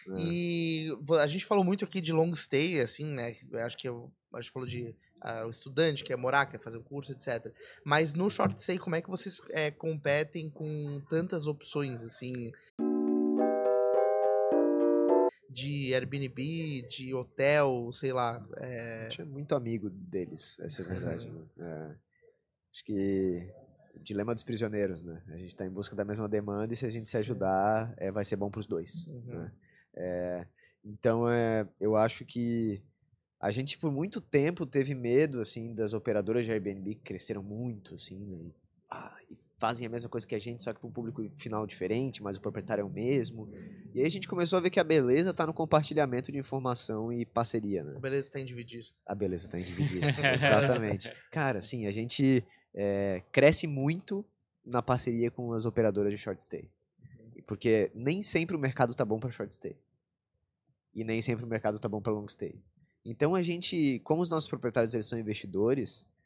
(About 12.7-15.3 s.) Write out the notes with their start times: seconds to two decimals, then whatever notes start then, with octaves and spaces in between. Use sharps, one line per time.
12.79 A#3 D4 F#4
13.08 A#3 D4 F#4
13.37 G4 B4 D#5 G5
13.65 G4 B4 D#5 G5
13.94 G#4 C5 D#5 G5
14.22 G#4 C5 D#5 G5
14.52 D4 F4 A#4 D5
14.80 D4 F4 A#4 D5
15.09 F#4 B4 E5 A5